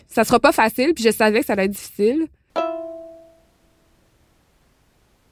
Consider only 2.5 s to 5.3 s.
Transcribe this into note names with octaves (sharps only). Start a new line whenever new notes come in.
E4 F4 E5